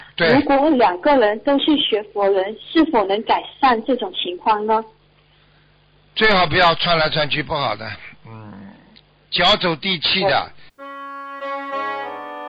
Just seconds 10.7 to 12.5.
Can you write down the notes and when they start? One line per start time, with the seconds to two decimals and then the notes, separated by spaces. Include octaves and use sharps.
10.79 C#4
11.41 C#4
11.71 G#2 G#3 C#4
12.03 B3 D4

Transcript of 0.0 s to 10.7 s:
对如果两个人都是学佛人，是否能改善这种情况呢？最好不要穿来穿去，不好的，嗯，脚走地气的，